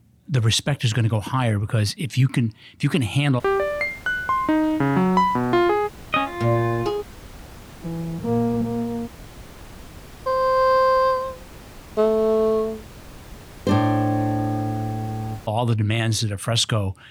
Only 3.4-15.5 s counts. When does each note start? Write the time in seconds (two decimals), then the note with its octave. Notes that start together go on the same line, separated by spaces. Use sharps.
3.44 G4
3.60 D5
3.81 C7
4.06 F#6
4.29 C6
4.49 D#4
4.80 C#3
4.96 F#3
5.17 B5
5.35 B2
5.53 F4
5.69 G#4
6.14 C#4 D#5
6.27 F4
6.41 A#2
6.86 G#4
7.83 E3
8.23 A#2 A#3
8.64 A#3
10.26 C5
11.97 A3
13.67 A2 D4 C5